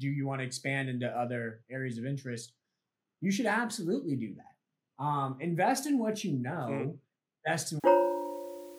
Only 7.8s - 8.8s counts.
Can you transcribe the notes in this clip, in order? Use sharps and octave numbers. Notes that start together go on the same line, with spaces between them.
D4 F4 C5 C#5 A#5 B5